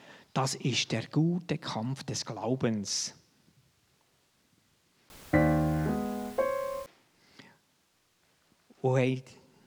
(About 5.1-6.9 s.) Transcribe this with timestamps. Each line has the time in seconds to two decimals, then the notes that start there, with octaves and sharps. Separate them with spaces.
5.33 D#2 C5 D5 B6
5.86 G#3 B3 G#4
6.38 C5 C#5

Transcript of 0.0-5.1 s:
das ist der gute Kampf des Glaubens.